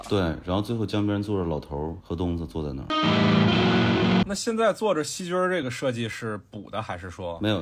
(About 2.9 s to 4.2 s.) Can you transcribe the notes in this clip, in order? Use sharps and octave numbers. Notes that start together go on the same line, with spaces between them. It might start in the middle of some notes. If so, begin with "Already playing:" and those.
Already playing: D#4
A2 E3 G3
F4
A#2 F#3 A#3 E4 F#4
A#2 F#3 A#3